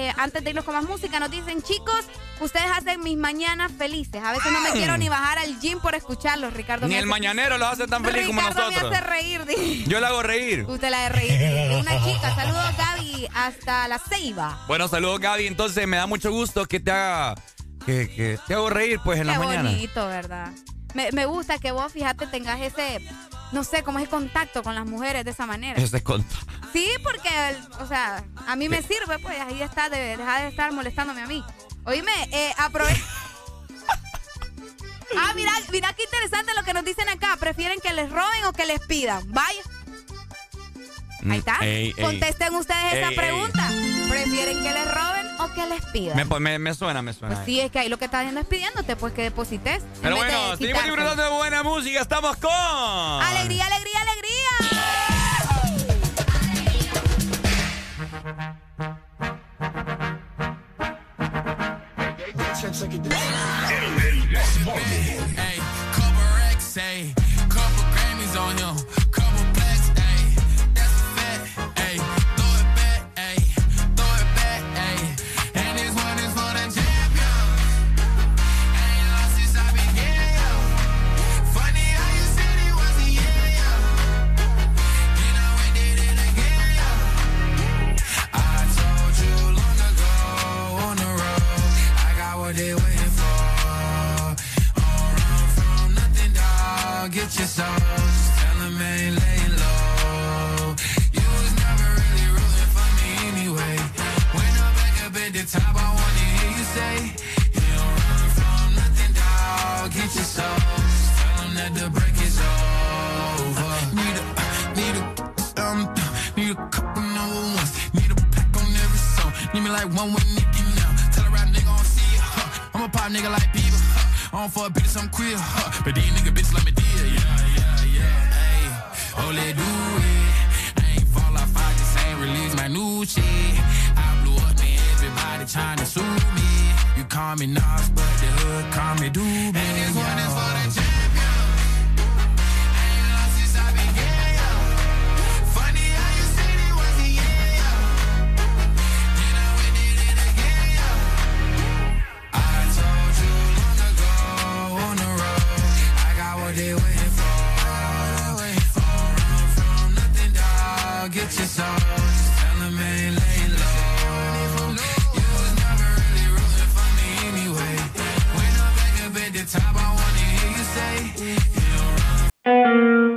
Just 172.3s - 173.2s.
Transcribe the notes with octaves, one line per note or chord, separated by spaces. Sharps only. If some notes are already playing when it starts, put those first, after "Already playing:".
B3
A#3